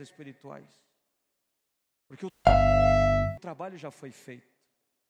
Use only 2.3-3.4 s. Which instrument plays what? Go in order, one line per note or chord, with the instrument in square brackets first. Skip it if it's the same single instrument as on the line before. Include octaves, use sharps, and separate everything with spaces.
[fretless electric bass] G1 [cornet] E5 [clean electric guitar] F5